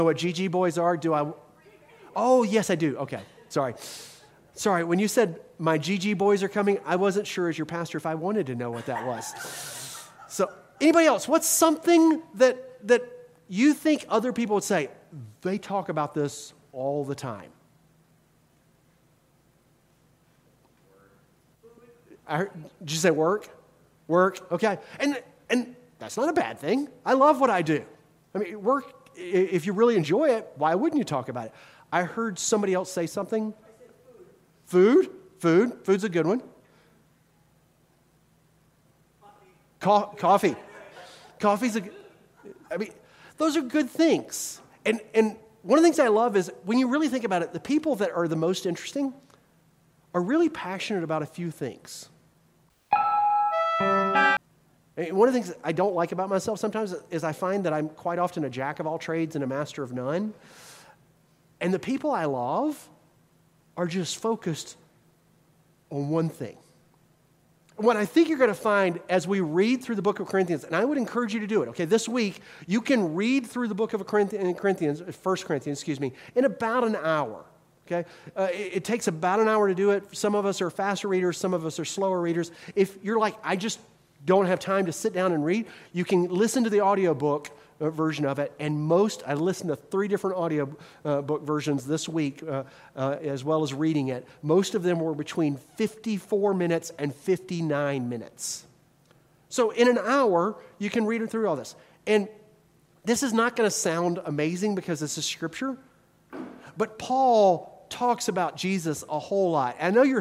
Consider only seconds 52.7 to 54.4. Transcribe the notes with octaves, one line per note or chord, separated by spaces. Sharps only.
G#5 E6
E5
G3
C#4 G4 G#5